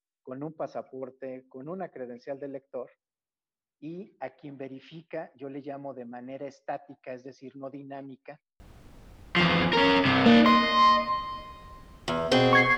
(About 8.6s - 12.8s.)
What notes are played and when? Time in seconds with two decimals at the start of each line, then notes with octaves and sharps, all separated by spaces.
9.36 E2 F3
9.73 C#4 A#4
10.05 G2 C3
10.26 A#3 D#4 D5
10.46 D#5 C6
12.08 E2
12.31 B2 C4 G#4
12.53 C#6 G#6 C7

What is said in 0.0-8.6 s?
con un pasaporte, con una credencial de lector, y a quien verifica, yo le llamo de manera estática, es decir, no dinámica,